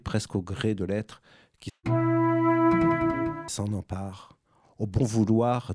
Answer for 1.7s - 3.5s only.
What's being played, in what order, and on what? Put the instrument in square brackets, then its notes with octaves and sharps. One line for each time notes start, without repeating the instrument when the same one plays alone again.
[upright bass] B2 [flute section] E4
[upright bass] F3
E3
D#3
D3
C#3
D3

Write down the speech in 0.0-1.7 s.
presque au gré de l'être qui